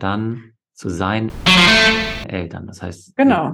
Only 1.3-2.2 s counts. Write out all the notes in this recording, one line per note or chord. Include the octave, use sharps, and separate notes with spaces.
F#3
F3
A3